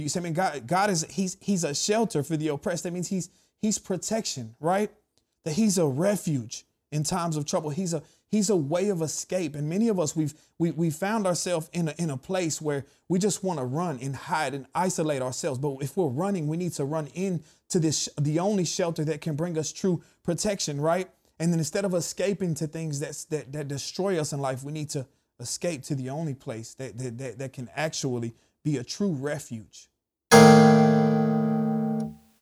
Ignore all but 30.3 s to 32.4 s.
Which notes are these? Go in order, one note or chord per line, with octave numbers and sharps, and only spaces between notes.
A2 D#3 A#3 C5 G#5